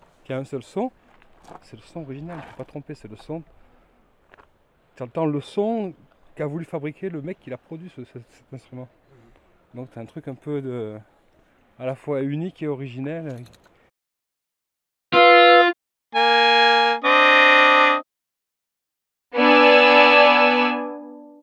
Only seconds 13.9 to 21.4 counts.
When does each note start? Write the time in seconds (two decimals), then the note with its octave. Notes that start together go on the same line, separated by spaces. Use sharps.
15.14 F4 B4 F5 E6
16.15 A#3 G#5
17.04 C4 D4 D#5
19.37 B3 D4 D5 G#5 E6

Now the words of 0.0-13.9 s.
qui a un seul son, c'est le son original, ne faut pas tromper, c'est le son. Tu entends le son qu'a voulu fabriquer le mec qui l'a produit cet instrument. Donc c'est un truc un peu de à la fois unique et originel